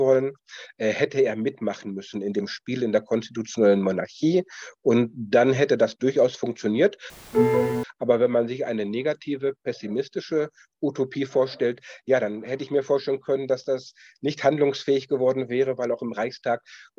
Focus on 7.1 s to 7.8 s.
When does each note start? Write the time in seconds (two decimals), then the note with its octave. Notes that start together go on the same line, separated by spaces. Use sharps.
7.35 B2 A4
7.54 B4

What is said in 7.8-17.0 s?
Aber wenn man sich eine negative, pessimistische Utopie vorstellt, ja, dann hätte ich mir vorstellen können, dass das nicht handlungsfähig geworden wäre, weil auch im Reichstag